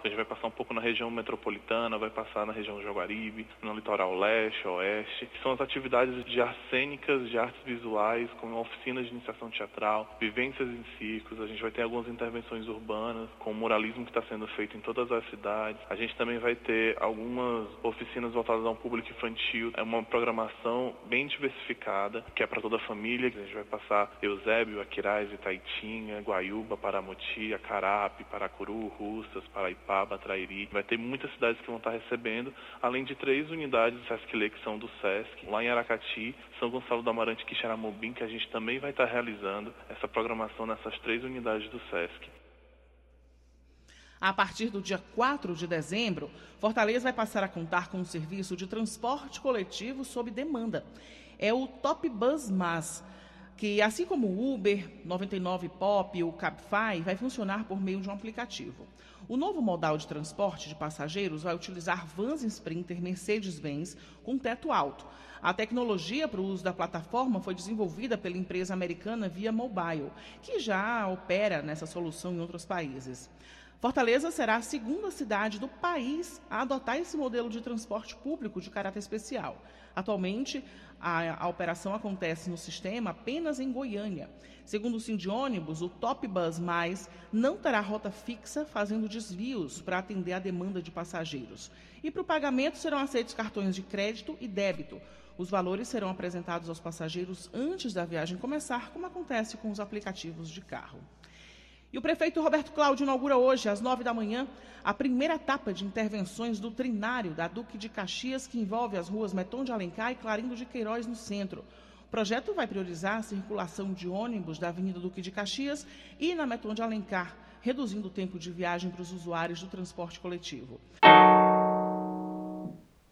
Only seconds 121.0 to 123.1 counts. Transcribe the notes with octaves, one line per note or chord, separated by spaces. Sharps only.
D#3 F#3 D#4 F#4 A4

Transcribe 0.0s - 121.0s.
A gente vai passar um pouco na região metropolitana, vai passar na região Jaguaribe, no litoral leste, oeste. São as atividades de artes cênicas, de artes visuais, com oficinas de iniciação teatral, vivências em circos. A gente vai ter algumas intervenções urbanas, com o muralismo que está sendo feito em todas as cidades. A gente também vai ter algumas oficinas voltadas a um público infantil. É uma programação bem diversificada, que é para toda a família. A gente vai passar Eusébio, Aquiraz, Itaitinha, Guaiúba, Paramoti, Acarape, Paracuru, Russas, Paraipaba, Trairi. Vai ter muitas cidades que vão estar recebendo, além de três unidades do Sesc Lê, que são do Sesc. Lá em Aracati, São Gonçalo do Amarante, Quixeramobim, que a gente também vai estar realizando essa programação nessas três unidades do Sesc. A partir do dia 4 de dezembro, Fortaleza vai passar a contar com um serviço de transporte coletivo sob demanda. É o Top Bus Mas, que assim como o Uber, 99 Pop e o Cabify, vai funcionar por meio de um aplicativo. O novo modal de transporte de passageiros vai utilizar vans Sprinter Mercedes-Benz com teto alto. A tecnologia para o uso da plataforma foi desenvolvida pela empresa americana Via Mobile, que já opera nessa solução em outros países. Fortaleza será a segunda cidade do país a adotar esse modelo de transporte público de caráter especial. Atualmente, a, a operação acontece no sistema apenas em Goiânia. Segundo o Cindy Ônibus, o Top Bus Mais não terá rota fixa, fazendo desvios para atender a demanda de passageiros. E para o pagamento serão aceitos cartões de crédito e débito. Os valores serão apresentados aos passageiros antes da viagem começar, como acontece com os aplicativos de carro. E o prefeito Roberto Cláudio inaugura hoje, às nove da manhã, a primeira etapa de intervenções do trinário da Duque de Caxias, que envolve as ruas Meton de Alencar e Clarindo de Queiroz, no centro. O projeto vai priorizar a circulação de ônibus da Avenida Duque de Caxias e na Meton de Alencar, reduzindo o tempo de viagem para os usuários do transporte coletivo.